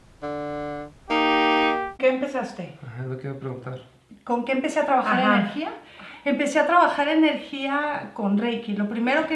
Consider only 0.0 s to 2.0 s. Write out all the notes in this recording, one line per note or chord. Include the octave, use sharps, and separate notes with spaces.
D3
A#3 D#4 G4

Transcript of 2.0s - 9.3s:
qué empezaste? Ajá, lo que a preguntar. ¿con qué empecé a trabajar Ajá. energía? Empecé a trabajar energía con Reiki. Lo primero que